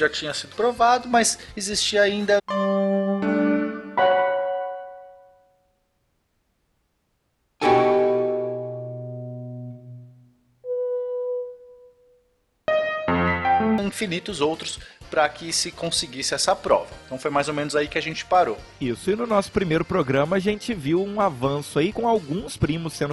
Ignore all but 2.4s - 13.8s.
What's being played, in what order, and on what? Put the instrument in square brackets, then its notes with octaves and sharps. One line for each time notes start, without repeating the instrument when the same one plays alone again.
[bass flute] G3 [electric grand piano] D5 C6
[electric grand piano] A3 [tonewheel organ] D4
[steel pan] C#5 F#5 B5
[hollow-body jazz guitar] B2 E4 F#4 G4 A4 G#5
[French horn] B4
[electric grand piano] D#5
F2
B6
G5
A3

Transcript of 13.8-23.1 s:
infinitos outros para que se conseguisse essa prova. Então foi mais ou menos aí que a gente parou. Isso, e no nosso primeiro programa a gente viu um avanço aí com alguns primos sendo